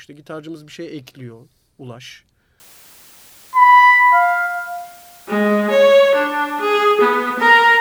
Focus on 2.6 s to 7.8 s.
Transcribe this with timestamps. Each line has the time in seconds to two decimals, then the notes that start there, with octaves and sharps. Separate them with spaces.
3.55 B5
4.13 F5
5.28 G#3
5.70 C#5
6.15 D4
6.61 G#4
7.01 B3
7.39 A#4 A#5